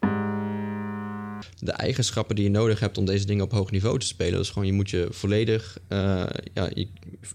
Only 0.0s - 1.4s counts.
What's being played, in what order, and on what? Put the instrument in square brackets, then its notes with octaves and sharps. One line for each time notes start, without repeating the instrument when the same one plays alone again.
[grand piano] G#2 G3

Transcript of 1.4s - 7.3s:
de eigenschappen die je nodig hebt om deze dingen op hoog niveau te spelen. Dus gewoon je moet je volledig, eh, ja, je,